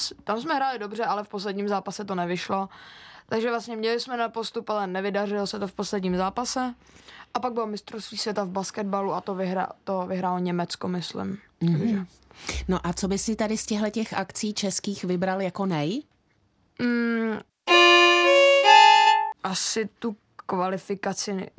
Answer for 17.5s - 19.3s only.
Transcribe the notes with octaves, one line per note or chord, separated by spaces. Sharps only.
F4 D5
C#5
G#4 A5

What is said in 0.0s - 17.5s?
tam jsme hráli dobře, ale v posledním zápase to nevyšlo. Takže vlastně měli jsme na postup, ale nevydařilo se to v posledním zápase. A pak bylo mistrovství světa v basketbalu a to, vyhra, to vyhrálo Německo, myslím. Mm-hmm. Takže. No a co by si tady z těchto těch akcí českých vybral jako nej? Mm,